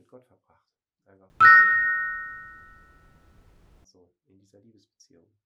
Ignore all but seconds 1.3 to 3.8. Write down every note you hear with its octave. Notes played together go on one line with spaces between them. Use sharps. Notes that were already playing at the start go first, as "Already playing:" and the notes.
E6 F#6 A#6